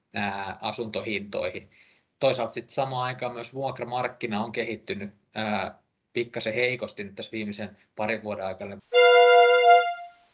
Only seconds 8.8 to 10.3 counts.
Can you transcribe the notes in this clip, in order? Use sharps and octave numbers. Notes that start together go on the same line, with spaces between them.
B4 F5